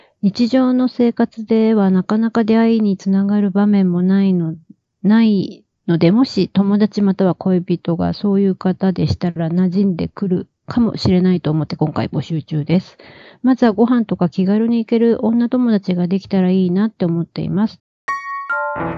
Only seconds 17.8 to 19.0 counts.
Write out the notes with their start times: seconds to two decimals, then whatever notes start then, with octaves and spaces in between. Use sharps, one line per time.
18.08 C#6 A#6
18.50 D5 A5 C6 F6
18.76 B1 F2 E3